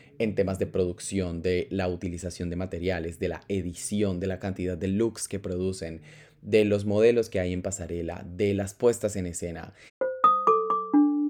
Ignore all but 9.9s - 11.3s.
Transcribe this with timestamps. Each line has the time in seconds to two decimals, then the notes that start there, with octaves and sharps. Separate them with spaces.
10.01 C5
10.24 D#6
10.47 A4 D6
10.70 D6
10.94 D4